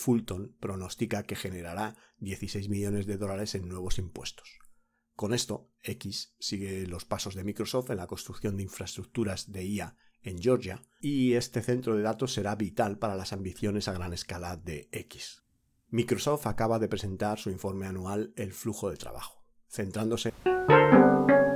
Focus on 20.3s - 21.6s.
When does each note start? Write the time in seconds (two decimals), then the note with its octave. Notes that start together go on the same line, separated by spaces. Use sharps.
20.46 F#4
20.69 D3 A4 A#4 C5
20.92 G3 B3 C4
21.29 C#4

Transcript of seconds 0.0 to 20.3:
Fulton pronostica que generará 16 millones de dólares en nuevos impuestos. Con esto, X sigue los pasos de Microsoft en la construcción de infraestructuras de IA en Georgia, y este centro de datos será vital para las ambiciones a gran escala de X. Microsoft acaba de presentar su informe anual El flujo de trabajo centrándose